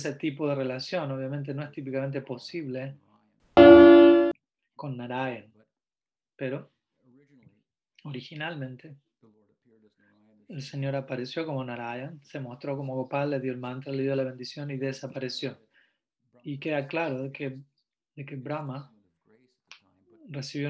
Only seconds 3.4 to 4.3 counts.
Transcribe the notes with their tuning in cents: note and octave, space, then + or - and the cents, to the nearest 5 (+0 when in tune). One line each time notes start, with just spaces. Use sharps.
D4 -40 F4 -40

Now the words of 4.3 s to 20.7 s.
con Narayan, pero originalmente el Señor apareció como Narayan, se mostró como Gopal, le dio el mantra, le dio la bendición y desapareció. Y queda claro de que, de que Brahma recibió